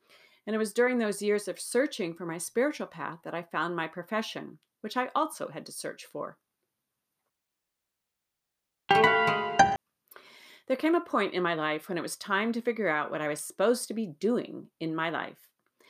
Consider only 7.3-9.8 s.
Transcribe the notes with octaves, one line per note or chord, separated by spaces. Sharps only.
G3 A3 G4
F#4 F5 B5
G#3
G5